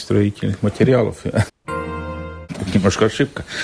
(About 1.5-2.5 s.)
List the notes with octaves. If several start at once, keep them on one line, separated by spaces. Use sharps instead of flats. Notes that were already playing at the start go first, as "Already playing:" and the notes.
E2 D#3 F3 A#3 A#4 C5 C6 F6